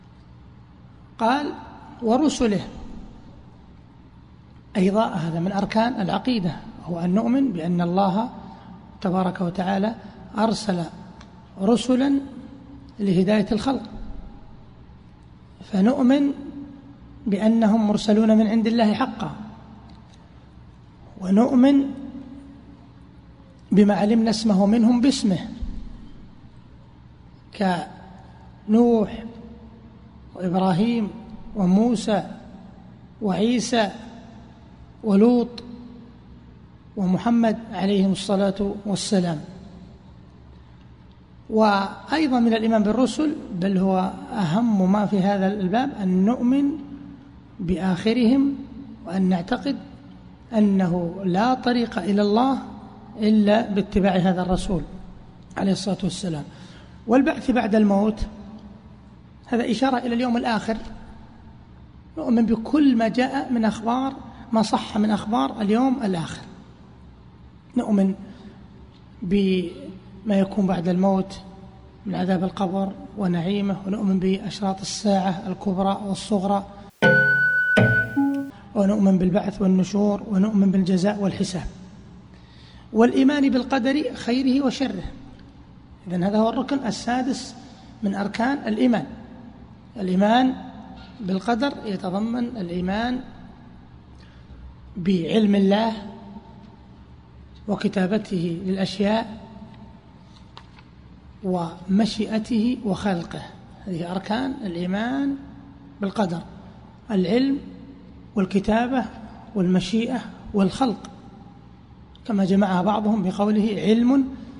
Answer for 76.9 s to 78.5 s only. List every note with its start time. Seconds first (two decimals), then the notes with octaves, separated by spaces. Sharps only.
77.03 C#2 F3 F#6
77.77 B1 A2 D#5
78.16 C#4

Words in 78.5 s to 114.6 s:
ونؤمن بالبعث والنشور ونؤمن بالجزاء والحساب. والإيمان بالقدر خيره وشره. إذن هذا هو الركن السادس من أركان الإيمان. الإيمان بالقدر يتضمن الإيمان بعلم الله وكتابته للأشياء ومشيئته وخلقه. هذه أركان الإيمان بالقدر العلم والكتابة والمشيئة والخلق. كما جمعها بعضهم بقوله علم